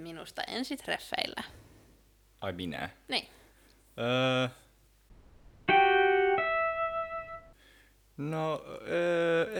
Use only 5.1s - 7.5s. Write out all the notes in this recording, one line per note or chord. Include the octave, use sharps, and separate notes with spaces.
F#4 G4 G5
E5